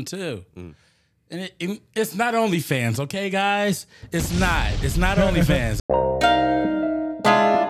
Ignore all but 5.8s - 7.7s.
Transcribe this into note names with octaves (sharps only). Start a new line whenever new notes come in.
C2 C5 A#5
D#4 F5
E5
G#3 D4 E4 F4 D#5